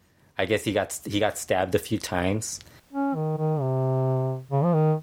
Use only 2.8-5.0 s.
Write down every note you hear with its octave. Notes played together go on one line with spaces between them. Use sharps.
C#4
D#3
D#3
C3
C#3
F3
D#3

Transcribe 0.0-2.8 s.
I guess he got he got stabbed a few times.